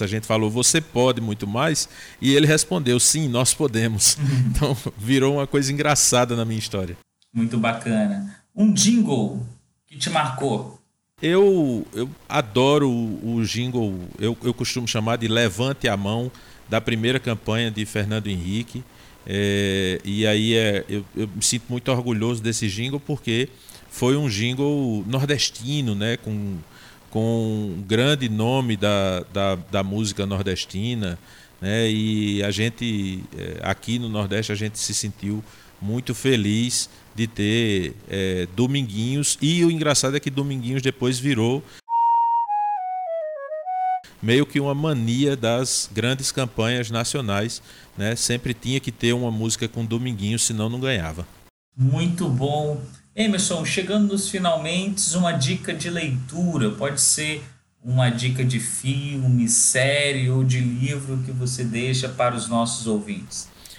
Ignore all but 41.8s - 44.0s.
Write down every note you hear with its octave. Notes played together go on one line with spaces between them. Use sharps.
A#5
G#5
F#5
E5
D#5
C#5
D#5
F#5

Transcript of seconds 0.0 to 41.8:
A gente falou, você pode muito mais, e ele respondeu, sim, nós podemos. Então virou uma coisa engraçada na minha história. Muito bacana. Um jingle que te marcou? Eu, eu adoro o, o jingle, eu, eu costumo chamar de Levante a Mão, da primeira campanha de Fernando Henrique. É, e aí é, eu, eu, me sinto muito orgulhoso desse jingle porque foi um jingle nordestino, né, com, com um grande nome da, da, da música nordestina. Né, e a gente, é, aqui no Nordeste, a gente se sentiu muito feliz de ter é, Dominguinhos. E o engraçado é que Dominguinhos depois virou